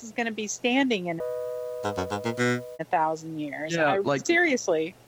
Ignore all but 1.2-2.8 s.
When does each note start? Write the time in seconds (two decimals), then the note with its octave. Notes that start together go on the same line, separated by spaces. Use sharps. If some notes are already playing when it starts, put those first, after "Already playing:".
Already playing: B4 D#5
1.84 G#2
1.97 F#2
2.11 G#2
2.25 A#2
2.38 B2